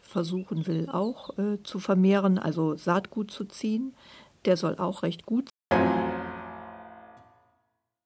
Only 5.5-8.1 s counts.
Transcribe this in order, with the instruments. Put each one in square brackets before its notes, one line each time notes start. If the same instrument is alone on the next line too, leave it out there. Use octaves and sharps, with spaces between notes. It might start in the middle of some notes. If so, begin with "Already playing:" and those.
[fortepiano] A1 F2 F#3 C5 G#5